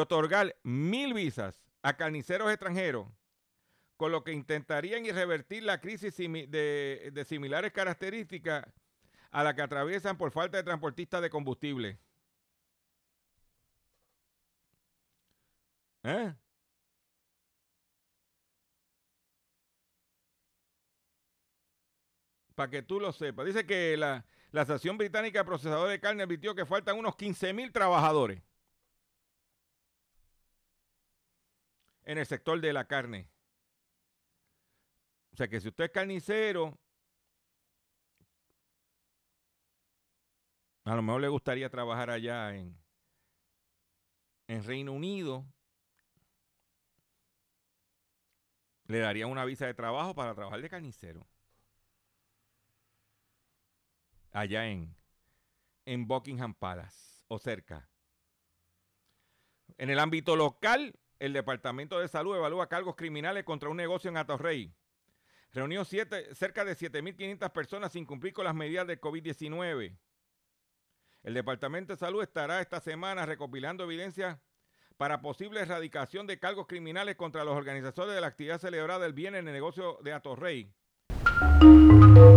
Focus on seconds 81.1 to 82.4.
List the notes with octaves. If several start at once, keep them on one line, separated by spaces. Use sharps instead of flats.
F6
D2
D#4
G#2
D#6
B4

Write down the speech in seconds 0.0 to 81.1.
otorgar mil visas a carniceros extranjeros, con lo que intentarían revertir la crisis de, de similares características a la que atraviesan por falta de transportistas de combustible. ¿Eh? Para que tú lo sepas. Dice que la, la Asociación Británica de Procesadores de Carne advirtió que faltan unos 15 mil trabajadores en el sector de la carne. O sea que si usted es carnicero, a lo mejor le gustaría trabajar allá en, en Reino Unido, le daría una visa de trabajo para trabajar de carnicero. Allá en, en Buckingham Palace o cerca. En el ámbito local, el Departamento de Salud evalúa cargos criminales contra un negocio en Atorrey. Reunió cerca de 7.500 personas sin cumplir con las medidas de COVID-19. El Departamento de Salud estará esta semana recopilando evidencia para posible erradicación de cargos criminales contra los organizadores de la actividad celebrada el viernes en el negocio de Atorrey,